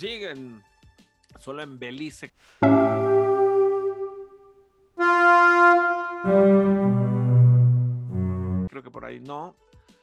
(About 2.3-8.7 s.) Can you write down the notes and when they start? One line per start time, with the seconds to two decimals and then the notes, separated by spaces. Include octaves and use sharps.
2.62 A2 C#4 G4 E5
4.99 F4
6.27 G3
6.83 B2
8.11 F#2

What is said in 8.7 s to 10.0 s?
creo que por ahí no.